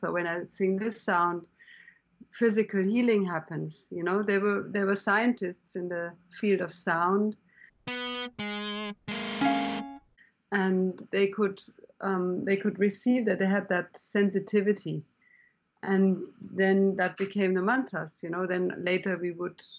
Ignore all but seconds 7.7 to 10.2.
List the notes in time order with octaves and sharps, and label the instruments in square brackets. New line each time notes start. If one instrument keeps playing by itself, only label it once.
[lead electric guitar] B3
G#3
G#3 A#3
[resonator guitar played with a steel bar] C#4 F5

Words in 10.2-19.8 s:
and they could um, they could receive that they had that sensitivity. And then that became the mantras you know then later we would